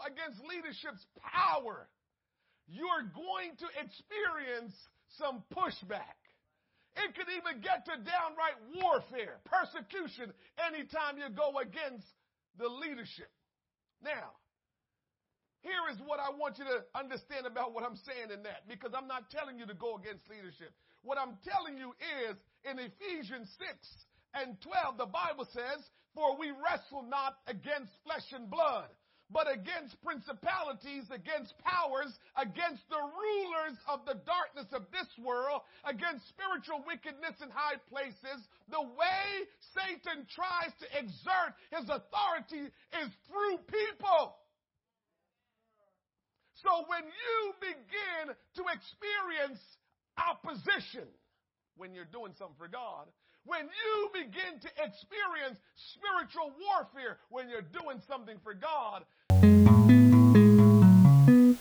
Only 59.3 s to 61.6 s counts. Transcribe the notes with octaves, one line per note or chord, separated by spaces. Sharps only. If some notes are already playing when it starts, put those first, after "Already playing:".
Already playing: F#2
G#3
A2
B3
A2
G#3
A2
F#3
C#3
B3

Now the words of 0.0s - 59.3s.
against leadership's power, you're going to experience some pushback. It could even get to downright warfare, persecution, anytime you go against the leadership. Now, here is what I want you to understand about what I'm saying in that, because I'm not telling you to go against leadership. What I'm telling you is in Ephesians 6 and 12, the Bible says, For we wrestle not against flesh and blood but against principalities, against powers, against the rulers of the darkness of this world, against spiritual wickedness in high places. The way Satan tries to exert his authority is through people. So when you begin to experience opposition, when you're doing something for God, when you begin to experience spiritual warfare when you're doing something for God,